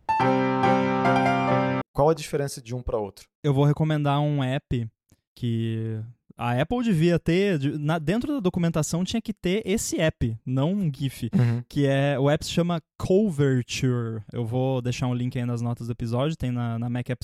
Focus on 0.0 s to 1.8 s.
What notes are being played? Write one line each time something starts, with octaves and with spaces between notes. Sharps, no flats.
A5
C3 G3 C4 G5
C3 G3 C4 G5
C3 G3 C4 F5
G5
F5
C3 G3 C4 D5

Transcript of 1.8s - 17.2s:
Qual a diferença de um pra outro. Eu vou recomendar um app que a Apple devia ter, na- dentro da documentação tinha que ter esse app, não um GIF. que é o app se chama Coverture. Eu vou deixar um link aí nas notas do episódio, tem na, na Mac App